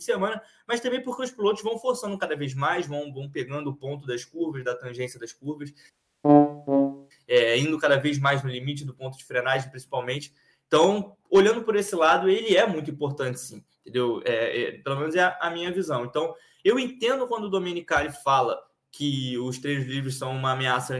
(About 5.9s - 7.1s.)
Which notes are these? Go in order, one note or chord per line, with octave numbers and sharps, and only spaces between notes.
D3
C#3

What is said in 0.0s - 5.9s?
semana, mas também porque os pilotos vão forçando cada vez mais, vão, vão pegando o ponto das curvas, da tangência das curvas,